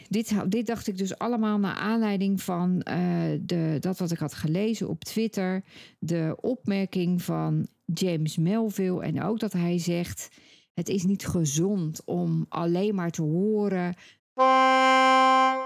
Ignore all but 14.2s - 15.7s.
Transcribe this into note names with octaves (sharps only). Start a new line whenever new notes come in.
C4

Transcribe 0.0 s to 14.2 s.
Dit, dit dacht ik dus allemaal naar aanleiding van uh, de, dat wat ik had gelezen op Twitter. De opmerking van James Melville. En ook dat hij zegt: Het is niet gezond om alleen maar te horen